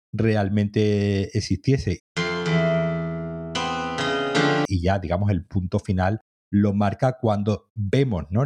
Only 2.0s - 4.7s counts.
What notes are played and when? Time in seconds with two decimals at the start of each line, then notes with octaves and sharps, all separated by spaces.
2.16 F2 C6
2.46 E2
3.55 B3 C4
3.98 C#3 D#5
4.35 D3 F3 C#4 G4 C5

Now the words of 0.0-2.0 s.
realmente existiese.